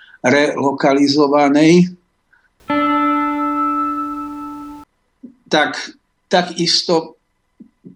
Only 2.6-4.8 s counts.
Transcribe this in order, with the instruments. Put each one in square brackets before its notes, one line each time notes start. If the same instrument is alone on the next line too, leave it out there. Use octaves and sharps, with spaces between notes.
[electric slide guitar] D4 [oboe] E6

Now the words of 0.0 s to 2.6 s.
relokalizovanej,